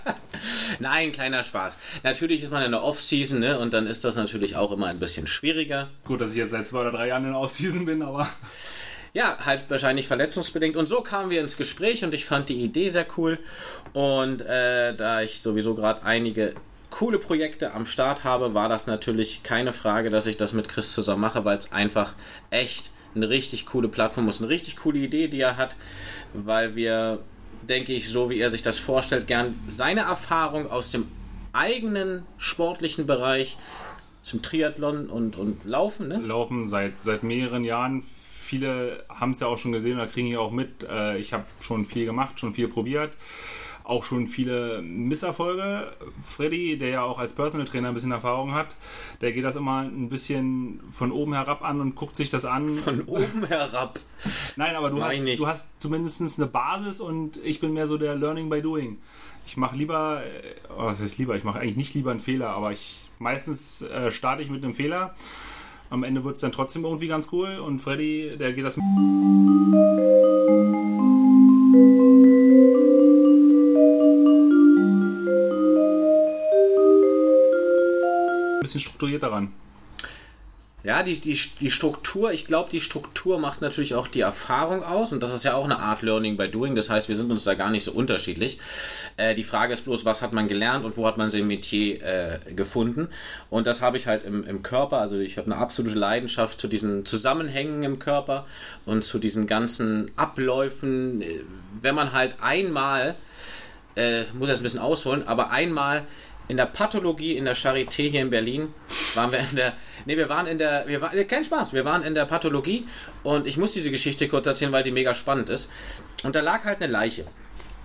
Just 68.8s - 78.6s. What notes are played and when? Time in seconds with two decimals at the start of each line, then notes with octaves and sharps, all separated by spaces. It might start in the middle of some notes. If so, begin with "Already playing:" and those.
Already playing: G3
68.97 D4
69.22 G3
69.48 D#4
69.73 D#5
69.98 C5
70.23 D#4
70.48 G#3
70.73 G#3
70.99 C4
71.24 G#3
71.49 C4
71.74 B4
72.00 C4
72.24 B4
72.50 C5
72.75 D4
72.99 D4
73.25 D4
73.51 B4
73.75 D#5
74.00 D4
74.26 D4
74.51 F4
74.77 G3
75.01 F4
75.27 C5
75.51 D#4
75.76 D#5
76.02 D#5
76.27 D#5
76.52 G4
76.77 D#4
77.03 C5
77.27 C5
77.53 F4
77.78 F4
78.03 F5
78.28 F4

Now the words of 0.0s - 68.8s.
Nein, kleiner Spaß. Natürlich ist man in der Off-Season, ne? Und dann ist das natürlich auch immer ein bisschen schwieriger. Gut, dass ich jetzt seit zwei oder drei Jahren in der Off-Season bin, aber. Ja, halt wahrscheinlich verletzungsbedingt. Und so kamen wir ins Gespräch und ich fand die Idee sehr cool. Und äh, da ich sowieso gerade einige coole Projekte am Start habe, war das natürlich keine Frage, dass ich das mit Chris zusammen mache, weil es einfach echt eine richtig coole Plattform ist, eine richtig coole Idee, die er hat, weil wir, denke ich, so wie er sich das vorstellt, gern seine Erfahrung aus dem eigenen sportlichen Bereich zum Triathlon und, und Laufen, ne? Laufen seit, seit mehreren Jahren. Viele haben es ja auch schon gesehen oder kriegen ja auch mit. Äh, ich habe schon viel gemacht, schon viel probiert auch schon viele Misserfolge. Freddy, der ja auch als Personal Trainer ein bisschen Erfahrung hat, der geht das immer ein bisschen von oben herab an und guckt sich das an. Von oben herab? Nein, aber du, hast, du hast zumindest eine Basis und ich bin mehr so der Learning by Doing. Ich mache lieber, äh, oh, was heißt lieber? Ich mache eigentlich nicht lieber einen Fehler, aber ich meistens äh, starte ich mit einem Fehler. Am Ende wird es dann trotzdem irgendwie ganz cool und Freddy, der geht das ein